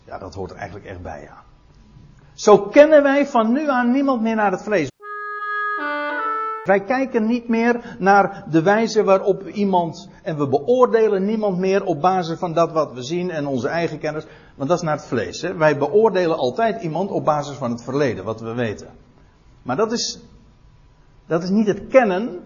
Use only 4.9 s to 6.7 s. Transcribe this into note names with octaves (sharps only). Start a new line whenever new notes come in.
G#4
G#4
D4
B4
A4